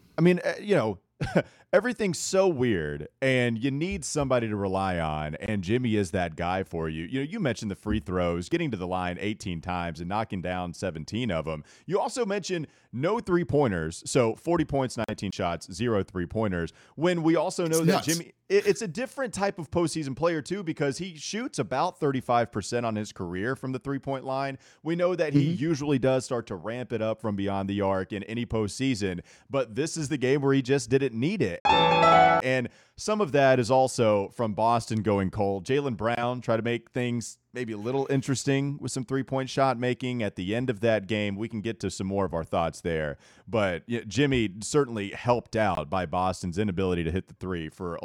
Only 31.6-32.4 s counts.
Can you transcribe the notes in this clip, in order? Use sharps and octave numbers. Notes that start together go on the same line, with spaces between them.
G#5
F#2 E3 A5
G#5
E5
F#5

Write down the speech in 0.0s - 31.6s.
I mean, uh, you know, everything's so weird and you need somebody to rely on and Jimmy is that guy for you. You know, you mentioned the free throws, getting to the line 18 times and knocking down 17 of them. You also mentioned no three-pointers. So 40 points, 19 shots, zero three-pointers. When we also know It's that nuts. Jimmy it's a different type of postseason player too because he shoots about 35% on his career from the three-point line. We know that he mm-hmm. usually does start to ramp it up from beyond the arc in any postseason, but this is the game where he just didn't need it.